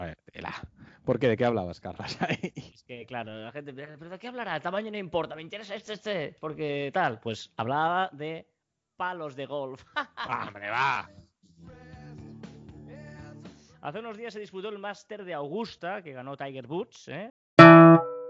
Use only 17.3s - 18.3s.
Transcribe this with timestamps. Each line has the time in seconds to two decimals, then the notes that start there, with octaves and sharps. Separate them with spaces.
17.59 E3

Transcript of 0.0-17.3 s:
Tela. ¿Por qué? ¿De qué hablabas, Carlas? Es que, claro, la gente ¿pero de qué hablará? El tamaño no importa, me interesa este, este, porque tal. Pues hablaba de palos de golf. ¡Hombre, va! Hace unos días se disputó el Máster de Augusta, que ganó Tiger Woods, ¿eh?